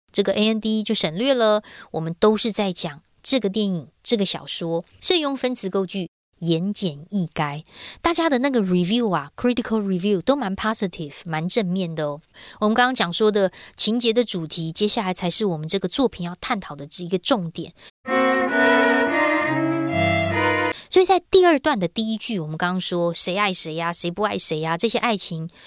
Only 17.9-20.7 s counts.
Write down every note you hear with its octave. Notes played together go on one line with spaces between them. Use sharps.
A#3 C4 F#4
B3 C#4 A#4 B4 E5 B5
D4 D#4 F4
C#3 E4
G2 E3 E5 F5
D#4 F4 A#4 B4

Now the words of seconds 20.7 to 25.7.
所以在第二段的第一句，我们刚刚说谁爱谁呀，谁不爱谁呀，这些爱情